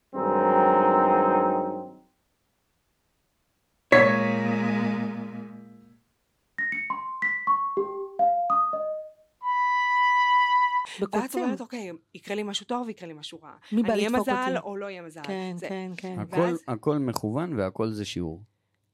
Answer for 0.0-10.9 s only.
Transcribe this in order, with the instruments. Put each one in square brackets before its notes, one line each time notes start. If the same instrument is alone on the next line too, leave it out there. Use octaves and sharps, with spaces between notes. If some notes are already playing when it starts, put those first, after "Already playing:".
[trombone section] G2 D#3 F#3 G#3 C4 D#4
[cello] A#2 G#3 [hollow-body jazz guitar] C#5 [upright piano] G#6 B6
[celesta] A#6
C#7
C6
B6
C#6
G4
F5
D#6
D#5
[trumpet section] B5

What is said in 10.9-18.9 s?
ואת בקוצים. אומרת, אוקיי, יקרה לי משהו טוב ויקרה לי משהו רע. מי בא אני אהיה לדפוק מזל אותי? או לא יהיה מזל. כן, זה- כן, כן. הכל, ואז- הכל מכוון והכל זה שיעור.